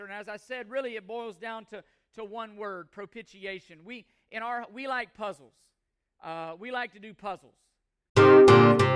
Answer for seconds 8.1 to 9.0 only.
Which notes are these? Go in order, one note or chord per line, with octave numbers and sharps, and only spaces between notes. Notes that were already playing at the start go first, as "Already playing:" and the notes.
C3 D#3
A#2 D3
C3